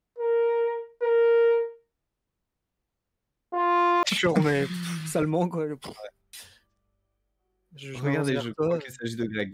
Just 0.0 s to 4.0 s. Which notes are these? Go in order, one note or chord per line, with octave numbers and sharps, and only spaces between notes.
A#4
A#4
F4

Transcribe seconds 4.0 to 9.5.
je remets salement quoi. Je, je, je Regardez, je crois qu'il s'agit de grec.